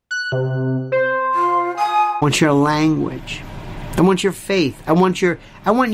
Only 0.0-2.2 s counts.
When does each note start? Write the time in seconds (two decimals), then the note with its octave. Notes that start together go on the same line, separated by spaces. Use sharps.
0.11 F#6
0.32 C3
0.92 C5
1.34 F4
1.77 G#5 D#6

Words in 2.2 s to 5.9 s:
want your language. I want your faith. I want your. I want